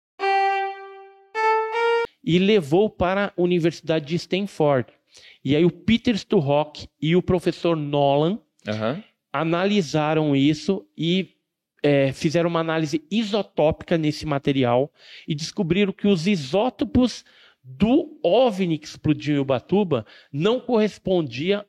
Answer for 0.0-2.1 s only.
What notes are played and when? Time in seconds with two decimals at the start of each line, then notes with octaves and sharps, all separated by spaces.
0.20 G4
1.35 A4
1.73 A#4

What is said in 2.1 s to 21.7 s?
e levou para a Universidade de Stanford. E aí o Peter Sturrock e o professor Nolan Aham. analisaram isso e é, fizeram uma análise isotópica nesse material e descobriram que os isótopos do OVNI que explodiu em Ubatuba não correspondia